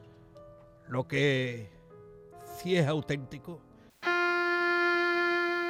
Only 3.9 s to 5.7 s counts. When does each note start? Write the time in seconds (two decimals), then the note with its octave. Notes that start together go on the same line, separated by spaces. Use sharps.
4.03 F4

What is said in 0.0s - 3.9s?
Lo que sí es auténtico